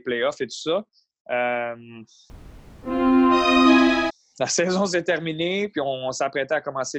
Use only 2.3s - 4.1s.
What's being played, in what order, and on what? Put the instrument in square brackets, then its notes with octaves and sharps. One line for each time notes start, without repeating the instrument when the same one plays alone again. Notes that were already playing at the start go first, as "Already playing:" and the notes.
[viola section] C4 F4
[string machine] D#5 D#6
E4 G#5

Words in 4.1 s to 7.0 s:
la saison s'est terminée, puis on, s'apprêtait à commencer